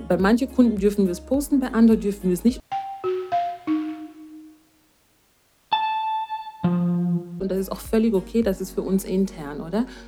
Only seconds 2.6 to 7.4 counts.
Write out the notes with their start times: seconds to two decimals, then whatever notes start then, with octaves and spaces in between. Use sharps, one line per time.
2.72 G5
3.04 F#4
3.32 F5
3.67 D#4
5.73 A5
6.64 F3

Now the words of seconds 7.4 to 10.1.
Und das ist auch völlig okay, das ist für uns intern, oder?